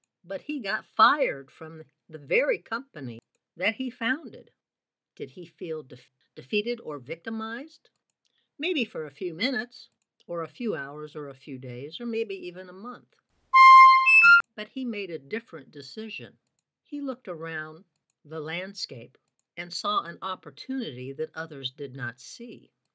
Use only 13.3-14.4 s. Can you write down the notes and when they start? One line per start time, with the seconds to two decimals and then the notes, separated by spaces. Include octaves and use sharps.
13.54 C6
14.06 E7
14.23 F6